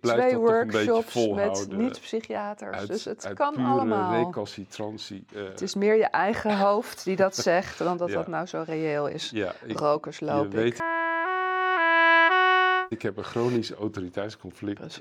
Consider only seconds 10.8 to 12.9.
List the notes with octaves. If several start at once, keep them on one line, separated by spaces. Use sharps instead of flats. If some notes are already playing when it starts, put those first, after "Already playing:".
Already playing: E4
F#4
E4
F#4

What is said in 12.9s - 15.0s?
ik heb een chronisch autoriteitsconflict.